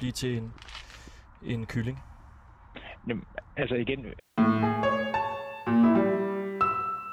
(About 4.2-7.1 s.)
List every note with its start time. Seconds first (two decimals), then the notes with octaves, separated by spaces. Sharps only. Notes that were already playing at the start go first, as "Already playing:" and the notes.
4.38 A2
4.63 G#4
4.83 C#5
5.14 A5
5.67 A#2
5.83 E4
5.95 G3
6.61 E6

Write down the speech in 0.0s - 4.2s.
blive til en, en kylling? Jamen, altså igen,